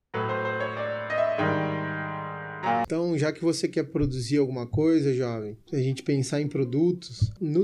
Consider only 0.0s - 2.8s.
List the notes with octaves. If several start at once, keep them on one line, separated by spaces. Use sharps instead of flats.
A2 F#3 B4
C5
C5
C#5
D5
D#5
E5
G#2 D#3 G3 G5
A#2 F#3 A#5